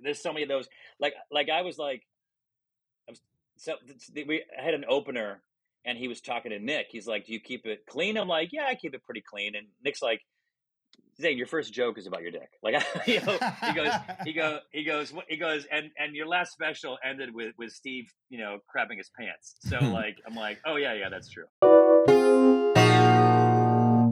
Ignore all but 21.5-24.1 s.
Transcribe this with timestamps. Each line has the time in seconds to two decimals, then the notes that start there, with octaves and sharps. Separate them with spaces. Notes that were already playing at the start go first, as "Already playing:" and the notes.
21.62 E4 F#4 B4 D5
22.08 C4 F4 G#4
22.75 A#2 F3 D#4 F#4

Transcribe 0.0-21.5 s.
There's so many of those. Like like I was like, I was, so we had an opener, and he was talking to Nick. He's like, "Do you keep it clean?" I'm like, "Yeah, I keep it pretty clean." And Nick's like, Zane, your first joke is about your dick. Like, you know, he goes, he goes, he goes, he goes, and and your last special ended with with Steve, you know, crapping his pants. So like, I'm like, oh yeah, yeah, that's true.